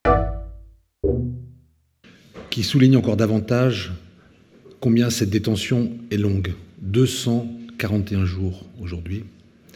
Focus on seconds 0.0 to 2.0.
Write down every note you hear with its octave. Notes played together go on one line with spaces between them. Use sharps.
G#1 F2 E3 D5 E5 F#5
D#2 B2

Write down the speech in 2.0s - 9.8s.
qui souligne encore davantage combien cette détention est longue. 241 jours aujourd'hui.